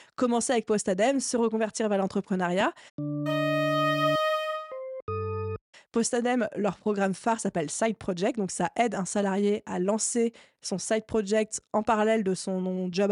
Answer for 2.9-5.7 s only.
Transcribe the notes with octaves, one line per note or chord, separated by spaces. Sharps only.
D3 D4
D#5
C5
G2 A4 D#6